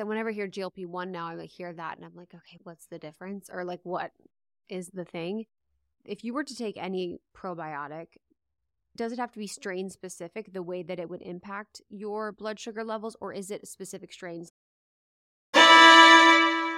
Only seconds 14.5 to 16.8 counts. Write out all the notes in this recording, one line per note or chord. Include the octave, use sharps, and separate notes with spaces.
E4 D5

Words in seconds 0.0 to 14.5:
whenever I hear GLP one now, I like hear that and I'm like, okay, what's the difference? Or like, what is the thing? If you were to take any probiotic, does it have to be strain specific, the way that it would impact your blood sugar levels, or is it specific strains